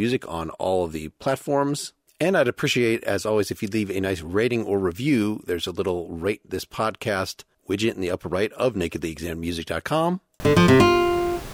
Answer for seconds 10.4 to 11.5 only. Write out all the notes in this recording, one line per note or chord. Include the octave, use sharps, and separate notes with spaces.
D3
F3
C3
F4